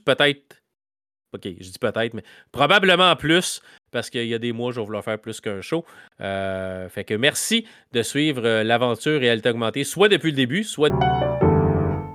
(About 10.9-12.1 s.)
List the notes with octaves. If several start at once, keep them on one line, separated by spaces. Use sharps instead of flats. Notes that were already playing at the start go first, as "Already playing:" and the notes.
Already playing: D2 C3 F#3
F#5
D5
F#1 E2 D3 G3 A4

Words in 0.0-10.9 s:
peut-être. OK, je dis peut-être, mais probablement plus parce qu'il y a des mois, je vais vouloir faire plus qu'un show. Euh, fait que merci de suivre euh, l'aventure réalité augmentée, soit depuis le début, soit